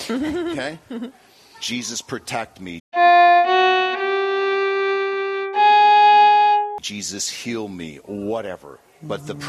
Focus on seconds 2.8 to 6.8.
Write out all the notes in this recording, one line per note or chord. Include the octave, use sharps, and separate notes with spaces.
F4
F#4
G4
G#4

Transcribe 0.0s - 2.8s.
okay. Jesus protect me.